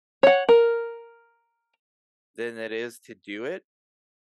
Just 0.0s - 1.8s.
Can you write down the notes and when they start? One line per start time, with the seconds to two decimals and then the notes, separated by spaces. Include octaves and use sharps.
0.23 C#5 F#5
0.49 A#4